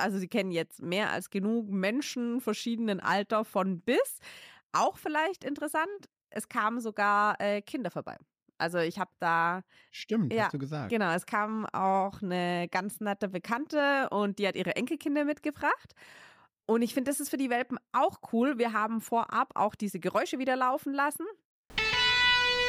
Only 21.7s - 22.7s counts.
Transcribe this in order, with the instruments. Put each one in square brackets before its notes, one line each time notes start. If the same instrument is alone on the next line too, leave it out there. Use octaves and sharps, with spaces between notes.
[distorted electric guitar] A4
B4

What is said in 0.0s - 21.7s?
Also sie kennen jetzt mehr als genug Menschen verschiedenen Alter von bis. Auch vielleicht interessant, es kamen sogar äh, Kinder vorbei. Also ich habe da. Stimmt, ja, hast du gesagt. Genau, es kam auch eine ganz nette Bekannte und die hat ihre Enkelkinder mitgebracht. Und ich finde, das ist für die Welpen auch cool. Wir haben vorab auch diese Geräusche wieder laufen lassen